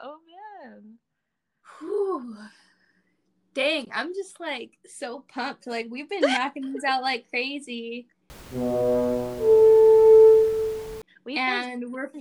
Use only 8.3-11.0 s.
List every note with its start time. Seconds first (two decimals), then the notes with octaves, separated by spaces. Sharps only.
8.54 B2
9.40 A4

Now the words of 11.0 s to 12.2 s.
We and we're fun.